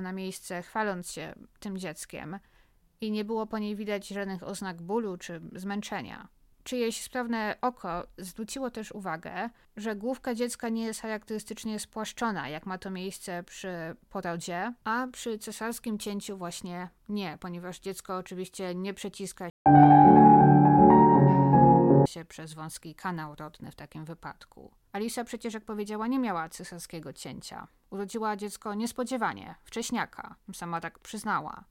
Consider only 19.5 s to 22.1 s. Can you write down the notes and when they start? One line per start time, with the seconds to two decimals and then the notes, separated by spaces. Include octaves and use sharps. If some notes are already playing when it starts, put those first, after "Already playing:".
19.66 D3 G5
19.75 F#5
19.83 G5
19.91 G#5
20.03 F#3 A3
20.16 G#5
20.40 D3 G5
20.65 G#5
20.78 F#3 A3
20.90 A#5
21.15 C#3 A#5
21.53 F3 A#3 G#5
21.90 C#3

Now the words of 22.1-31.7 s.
się przez wąski kanał rodny w takim wypadku. Alisa przecież, jak powiedziała, nie miała cesarskiego cięcia. Urodziła dziecko niespodziewanie, wcześniaka, sama tak przyznała.